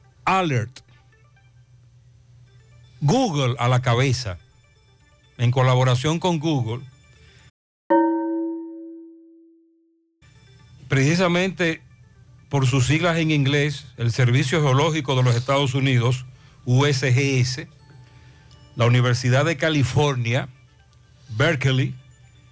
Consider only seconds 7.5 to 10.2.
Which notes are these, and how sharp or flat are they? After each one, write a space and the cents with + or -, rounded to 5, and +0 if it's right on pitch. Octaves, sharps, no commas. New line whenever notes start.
E4 +0 C#5 +0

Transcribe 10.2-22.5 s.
precisamente por sus siglas en inglés, el Servicio Geológico de los Estados Unidos, USGS, la Universidad de California, Berkeley,